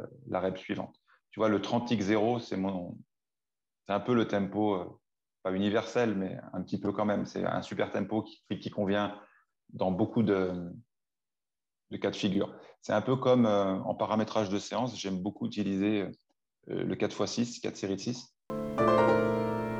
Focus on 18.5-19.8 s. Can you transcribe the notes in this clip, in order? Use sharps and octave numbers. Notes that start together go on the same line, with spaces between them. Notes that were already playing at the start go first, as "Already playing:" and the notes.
Already playing: D3 A3 E4 C5 C6
A#2 A3 E4 D5 D6
C5 C6
A#4 A#5
A#4 A#5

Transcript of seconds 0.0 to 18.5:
la rep suivante. Tu vois, le 30x0, c'est mon, c'est un peu le tempo, euh, pas universel, mais un petit peu quand même. C'est un super tempo qui, convient dans beaucoup de, cas de figure. C'est un peu comme euh, en paramétrage de séance, j'aime beaucoup utiliser euh, le 4x6, 4 séries de 6.